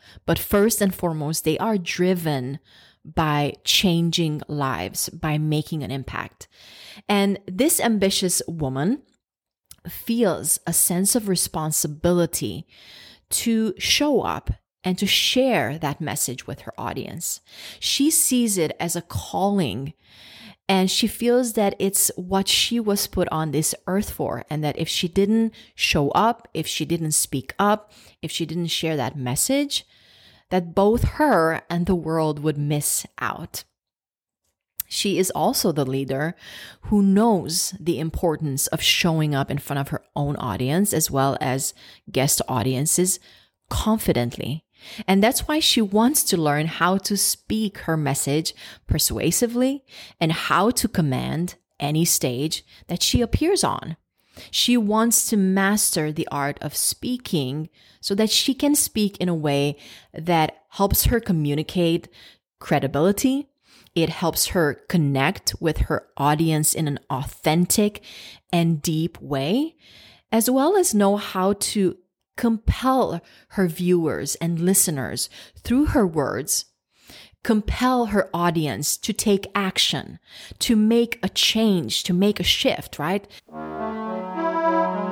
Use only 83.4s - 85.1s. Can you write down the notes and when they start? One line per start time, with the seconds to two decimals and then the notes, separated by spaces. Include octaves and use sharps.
83.49 D#2
83.78 A3
84.06 F#3
84.36 E4
84.64 F#3
84.93 G#3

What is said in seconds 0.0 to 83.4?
but first and foremost, they are driven by changing lives, by making an impact. And this ambitious woman feels a sense of responsibility to show up and to share that message with her audience. She sees it as a calling and she feels that it's what she was put on this earth for. And that if she didn't show up, if she didn't speak up, if she didn't share that message, that both her and the world would miss out. She is also the leader who knows the importance of showing up in front of her own audience as well as guest audiences confidently. And that's why she wants to learn how to speak her message persuasively and how to command any stage that she appears on. She wants to master the art of speaking so that she can speak in a way that helps her communicate credibility. It helps her connect with her audience in an authentic and deep way, as well as know how to compel her viewers and listeners through her words compel her audience to take action, to make a change, to make a shift, right?